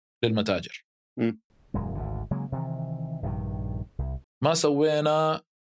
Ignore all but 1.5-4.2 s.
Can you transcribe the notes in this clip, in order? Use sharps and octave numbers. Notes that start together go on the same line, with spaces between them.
D#1 F#2 G#3
G#1 D2 D3
C#3 F#3 G#3 A#3
C3 D#3 E3
A#1 G2 C3 D#3
C2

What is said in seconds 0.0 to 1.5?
للمتاجر م.